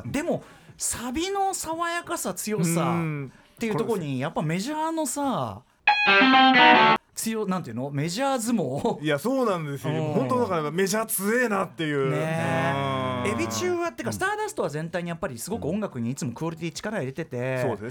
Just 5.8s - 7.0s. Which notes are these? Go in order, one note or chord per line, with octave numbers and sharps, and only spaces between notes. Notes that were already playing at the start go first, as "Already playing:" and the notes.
G#5
G3
C4
C4
B3 D#4
A3 F#4